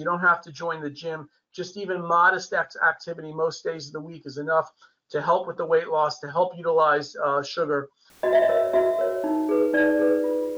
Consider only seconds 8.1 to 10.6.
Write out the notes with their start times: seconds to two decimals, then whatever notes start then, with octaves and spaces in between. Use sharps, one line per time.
8.23 F#4 D#5
8.33 E5
8.42 D#5
8.49 A#4 C#5
8.73 F#4 E5
8.99 A#4 C#5
9.24 D#4
9.49 G#4 B4
9.73 D#4 D5
9.99 G#4 B4
10.24 F4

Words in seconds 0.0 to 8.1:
You don't have to join the gym. Just even modest activity most days of the week is enough to help with the weight loss, to help utilize uh, sugar.